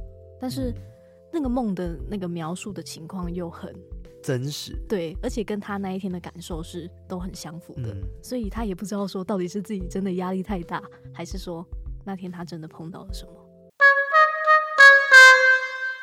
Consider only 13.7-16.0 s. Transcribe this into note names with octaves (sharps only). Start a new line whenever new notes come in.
C#5
D#5
D#5
C#5
C5